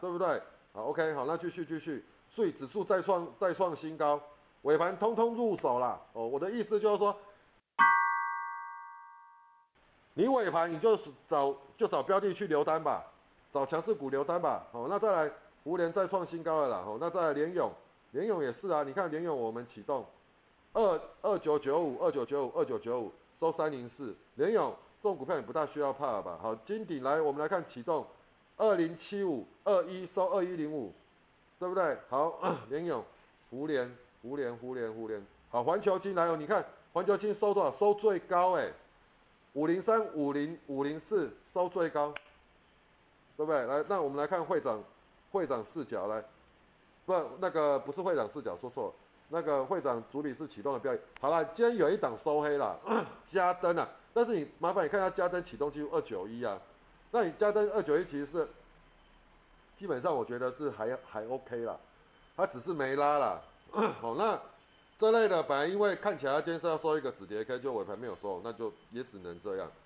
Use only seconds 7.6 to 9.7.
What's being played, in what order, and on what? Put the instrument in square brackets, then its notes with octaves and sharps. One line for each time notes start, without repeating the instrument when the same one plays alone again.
[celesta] A#5 C#6 D6 F#6 G6 B6